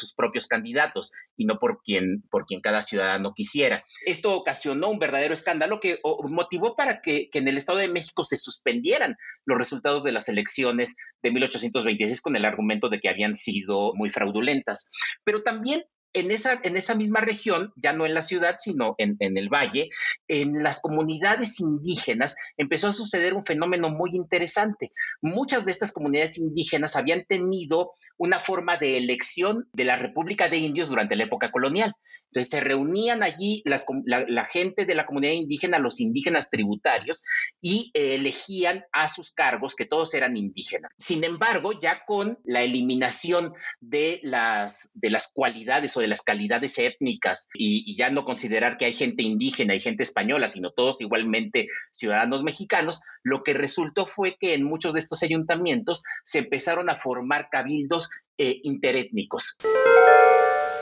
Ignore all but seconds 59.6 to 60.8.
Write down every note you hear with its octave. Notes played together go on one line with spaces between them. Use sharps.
A4
C5
A#4
F#5
D5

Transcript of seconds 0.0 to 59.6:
sus propios candidatos y no por quien, por quien cada ciudadano quisiera. Esto ocasionó un verdadero escándalo que motivó para que, que, en el Estado de México se suspendieran los resultados de las elecciones de 1826 con el argumento de que habían sido muy fraudulentas. Pero también en esa, en esa misma región, ya no en la ciudad, sino en, en, el valle, en las comunidades indígenas empezó a suceder un fenómeno muy interesante. Muchas de estas comunidades indígenas habían tenido una forma de elección de la República de Indios durante la época colonial. Entonces se reunían allí las, la, gente de la comunidad indígena, los indígenas tributarios, y eh, elegían a sus cargos, que todos eran indígenas. Sin embargo, ya con la eliminación de las, de las cualidades de las calidades étnicas y, y ya no considerar que hay gente indígena y gente española, sino todos igualmente ciudadanos mexicanos, lo que resultó fue que en muchos de estos ayuntamientos se empezaron a formar cabildos eh, interétnicos,